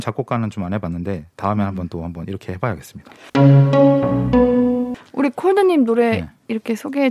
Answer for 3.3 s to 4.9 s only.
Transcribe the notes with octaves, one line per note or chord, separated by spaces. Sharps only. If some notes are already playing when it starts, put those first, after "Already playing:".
C#3
C#4
B1
B3